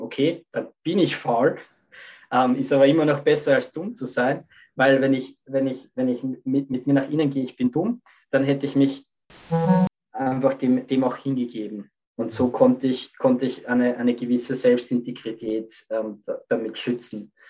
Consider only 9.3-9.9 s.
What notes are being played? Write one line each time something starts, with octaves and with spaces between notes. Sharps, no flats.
E3
F#3